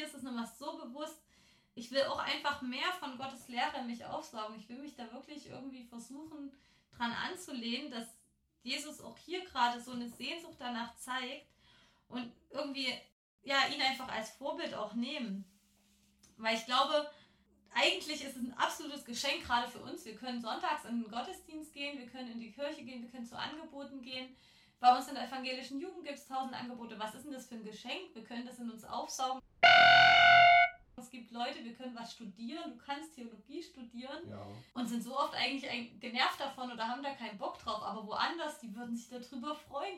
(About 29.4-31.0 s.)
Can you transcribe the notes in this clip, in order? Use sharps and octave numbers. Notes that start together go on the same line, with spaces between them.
F5 F#5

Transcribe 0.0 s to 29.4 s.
ist es nochmal so bewusst, ich will auch einfach mehr von Gottes Lehre in mich aufsaugen. Ich will mich da wirklich irgendwie versuchen, dran anzulehnen, dass Jesus auch hier gerade so eine Sehnsucht danach zeigt und irgendwie ja ihn einfach als Vorbild auch nehmen. Weil ich glaube, eigentlich ist es ein absolutes Geschenk gerade für uns. Wir können sonntags in den Gottesdienst gehen, wir können in die Kirche gehen, wir können zu Angeboten gehen. Bei uns in der evangelischen Jugend gibt es tausend Angebote. Was ist denn das für ein Geschenk? Wir können das in uns aufsaugen.